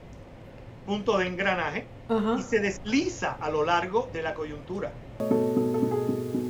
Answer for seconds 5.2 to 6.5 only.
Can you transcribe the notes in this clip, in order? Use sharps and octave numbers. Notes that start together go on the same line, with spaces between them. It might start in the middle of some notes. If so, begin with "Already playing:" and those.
Already playing: B2 A3 C#5 D#5
B2 A4
B2 A4
A4
B2
G#4
B2
B2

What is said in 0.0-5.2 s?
punto de engranaje y se desliza a lo largo de la coyuntura.